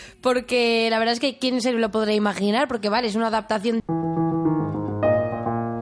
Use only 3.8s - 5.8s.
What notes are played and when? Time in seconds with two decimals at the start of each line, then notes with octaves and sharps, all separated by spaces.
3.89 E3
4.03 E3
4.17 E3
4.31 E3
4.45 D#3
4.60 G#2
4.74 G#2
4.88 G#2
5.03 A#2 D#5
5.17 A#2
5.32 A#2
5.46 A#2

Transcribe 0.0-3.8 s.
Porque la verdad es que quién se lo podrá imaginar, porque vale, es una adaptación